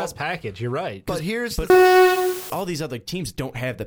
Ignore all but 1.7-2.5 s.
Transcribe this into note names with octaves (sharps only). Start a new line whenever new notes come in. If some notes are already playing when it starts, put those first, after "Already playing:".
Already playing: F#4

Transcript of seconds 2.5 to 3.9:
the all these other teams don't have the